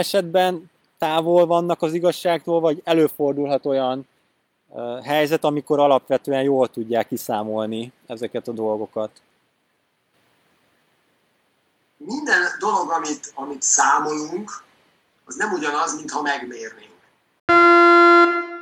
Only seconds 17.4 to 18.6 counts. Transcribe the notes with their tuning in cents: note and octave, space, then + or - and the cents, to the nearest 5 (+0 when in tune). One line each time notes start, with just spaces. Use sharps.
F4 -25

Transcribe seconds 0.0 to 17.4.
esetben távol vannak az igazságtól, vagy előfordulhat olyan helyzet, amikor alapvetően jól tudják kiszámolni ezeket a dolgokat? Minden dolog, amit, amit számolunk, az nem ugyanaz, mintha megmérnénk.